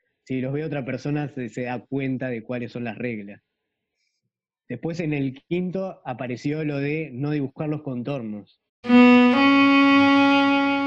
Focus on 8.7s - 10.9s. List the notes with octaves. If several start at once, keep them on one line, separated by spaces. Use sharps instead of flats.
B3
C#4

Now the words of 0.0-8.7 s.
si los ve otra persona, se, se da cuenta de cuáles son las reglas. Después en el quinto apareció lo de no dibujar los contornos.